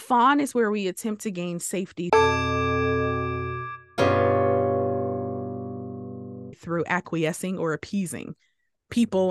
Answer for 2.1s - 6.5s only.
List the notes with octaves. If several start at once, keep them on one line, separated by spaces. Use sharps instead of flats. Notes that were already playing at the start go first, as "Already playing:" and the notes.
F2 B2 A4 D6 G#6 D7
G2 B2 C#4 F4